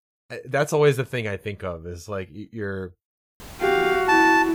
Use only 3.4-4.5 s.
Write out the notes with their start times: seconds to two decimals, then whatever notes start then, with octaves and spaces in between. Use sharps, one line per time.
3.61 F#4 G4 F5
4.08 E4 A5